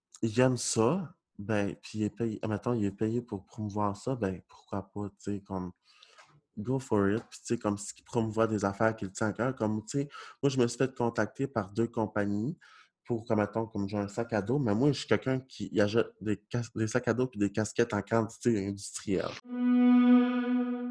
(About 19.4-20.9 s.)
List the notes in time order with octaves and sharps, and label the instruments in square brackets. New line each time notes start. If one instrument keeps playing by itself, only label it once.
[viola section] B3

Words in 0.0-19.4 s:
il aime ça, ben, puis il est payé, mettons, il est payé pour promouvoir ça, ben, pourquoi pas, tu sais, comme go for it. Puis, tu sais, comme ce qui promouvoit des affaires qu'il tient à cœur. Comme, tu sais, moi, je me suis fait contacter par deux compagnies pour, comme, mettons, comme j'ai un sac à dos, mais moi, je suis quelqu'un qui achète des, des sacs à dos puis des casquettes en quantité industrielle.